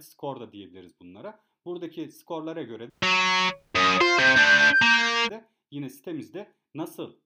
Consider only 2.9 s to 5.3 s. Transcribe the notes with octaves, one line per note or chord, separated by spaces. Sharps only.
F#3
F#2 D#6
F4 C5
C3 G6
A3 D4
A#3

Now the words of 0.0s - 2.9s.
score da diyebiliriz bunlara. Buradaki skorlara göre